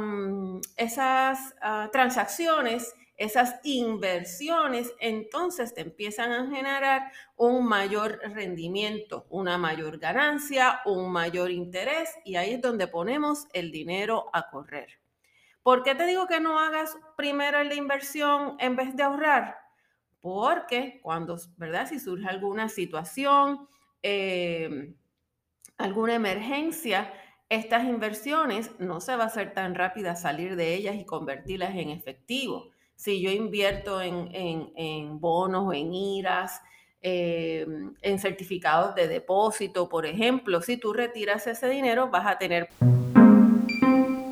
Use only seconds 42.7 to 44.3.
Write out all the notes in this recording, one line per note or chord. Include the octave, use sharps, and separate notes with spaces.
B2
G#3 A#3 C4
D7
C4